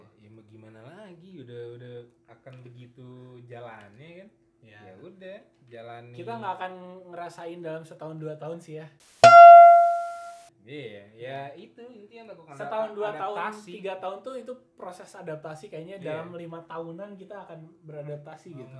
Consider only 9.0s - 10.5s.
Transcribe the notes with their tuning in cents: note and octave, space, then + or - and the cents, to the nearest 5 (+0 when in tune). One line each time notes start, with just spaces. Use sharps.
F5 -25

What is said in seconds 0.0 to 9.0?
ya, ya mau gimana lagi udah udah akan begitu jalannya kan Ya. ya udah jalani Kita nggak akan ngerasain dalam setahun dua tahun sih ya.